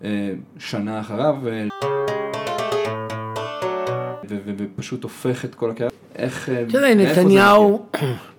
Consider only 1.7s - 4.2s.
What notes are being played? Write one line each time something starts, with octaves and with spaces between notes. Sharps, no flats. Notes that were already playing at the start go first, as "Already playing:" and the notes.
Already playing: G4
C#3
G#3
A3
F4
A3 G4
G#4
A2
A2
A3 D4
F#3
B2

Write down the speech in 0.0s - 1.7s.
שנה אחריו